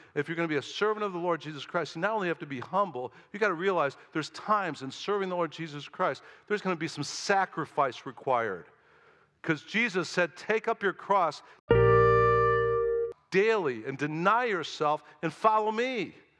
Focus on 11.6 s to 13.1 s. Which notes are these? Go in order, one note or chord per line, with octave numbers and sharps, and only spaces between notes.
A#1 G4 A#4 D5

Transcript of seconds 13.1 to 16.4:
daily and deny yourself and follow me.